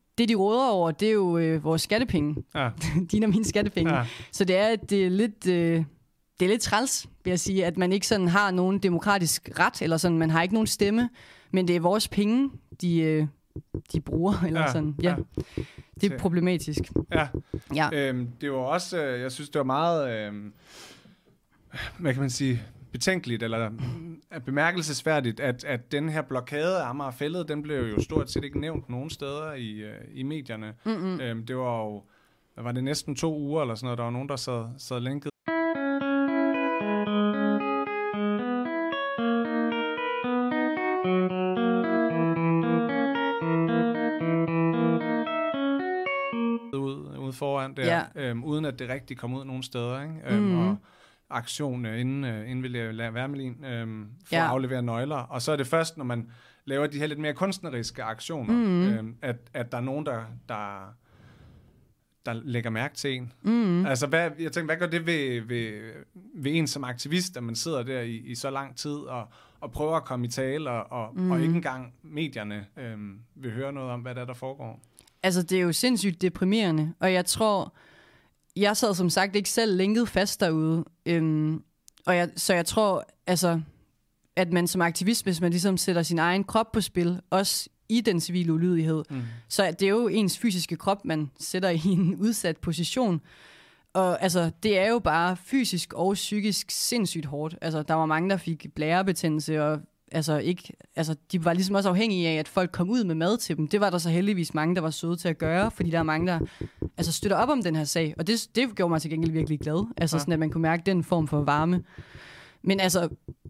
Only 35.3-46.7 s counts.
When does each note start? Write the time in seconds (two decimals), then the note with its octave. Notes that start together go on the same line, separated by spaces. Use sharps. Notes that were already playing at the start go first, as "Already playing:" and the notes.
35.48 E4
35.75 C#4
36.01 C#4
36.28 E4
36.54 B4
36.81 G#3
37.07 G#3
37.33 C#4
37.60 G#4
37.87 G#4
38.14 G#3
38.39 B3
38.65 E4
38.92 C#5
39.18 A#3
39.45 D#4
39.72 A#4
39.97 B4
40.24 B3
40.51 D#4
40.77 F#4
41.04 F#3
41.30 F#3
41.57 A#3
41.84 E4
42.10 E3
42.36 E3
42.63 A#3
42.89 C#4
43.15 A#4
43.41 E3
43.68 A#3
43.95 D#4
44.21 E3
44.48 E3
44.73 A#3
45.00 D#4
45.27 E5
45.54 C#4
45.79 F#4
46.06 C#5
46.33 A#3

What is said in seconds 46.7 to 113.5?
ud, ude foran der, Ja. øhm, uden at det rigtig kom ud nogen steder, ikke? Øhm, Mhm. og aktion øh, inden, øh, inden vi laver Værmelin øhm, for Ja. at aflevere nøgler. Og så er det først, når man laver de her lidt mere kunstneriske aktioner, Mhm. øhm, at, at der er nogen, der, der, der lægger mærke til en. Mm-hmm. Altså, hvad, jeg tænker, hvad gør det ved, ved, ved en som aktivist, at man sidder der i, i så lang tid og, og prøver at komme i tale, og, og, mm. og ikke engang medierne øhm, vil høre noget om, hvad der, er, der foregår? Altså, det er jo sindssygt deprimerende, og jeg tror, jeg sad som sagt ikke selv lænket fast derude, øhm, og jeg, så jeg tror, altså, at man som aktivist, hvis man ligesom sætter sin egen krop på spil, også i den civile ulydighed, Mm. så er det jo ens fysiske krop, man sætter i en udsat position. Og altså, det er jo bare fysisk og psykisk sindssygt hårdt. Altså, der var mange, der fik blærebetændelse, og altså, ikke, altså, de var ligesom også afhængige af, at folk kom ud med mad til dem. Det var der så heldigvis mange, der var søde til at gøre, fordi der er mange, der altså, støtter op om den her sag. Og det, det gjorde mig til gengæld virkelig glad. Altså, Ja. sådan, at man kunne mærke den form for varme. Men altså,